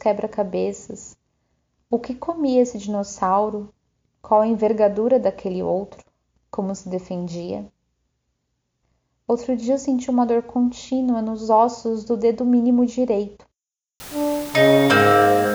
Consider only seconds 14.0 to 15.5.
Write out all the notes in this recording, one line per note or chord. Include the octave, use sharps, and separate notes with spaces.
D4
C#3 D#4
G#2 A#3 C4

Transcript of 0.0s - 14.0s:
quebra-cabeças. O que comia esse dinossauro? Qual a envergadura daquele outro? Como se defendia? Outro dia eu senti uma dor contínua nos ossos do dedo mínimo direito.